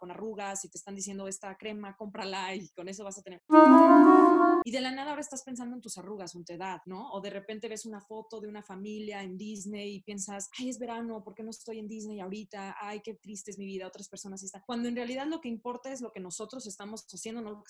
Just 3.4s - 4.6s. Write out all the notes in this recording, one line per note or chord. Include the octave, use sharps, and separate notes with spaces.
D#4 E4
C4 E4
C#4
D4 F4
D#4 F#4
F4
F4